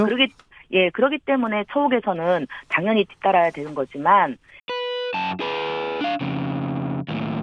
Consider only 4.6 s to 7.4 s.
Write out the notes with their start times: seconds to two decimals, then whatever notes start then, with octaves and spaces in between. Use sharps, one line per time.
4.69 B4
5.14 F#2 A5
5.40 G#4 B4
6.01 D4 F5
6.21 F2 C#3
7.08 D#2 A2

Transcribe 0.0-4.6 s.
그러기 예 그러기 때문에 처우 개선은 당연히 뒤따라야 되는 거지만